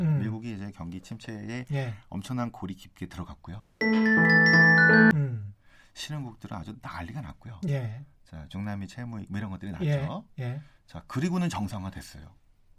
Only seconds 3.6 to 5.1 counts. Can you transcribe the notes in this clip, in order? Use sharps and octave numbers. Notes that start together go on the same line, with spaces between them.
A3 B6
A6
E3
B6
A6
B6
E3 A6
F#6
A3 G6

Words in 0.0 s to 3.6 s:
음. 미국이 이제 경기 침체에 예. 엄청난 골이 깊게 들어갔고요.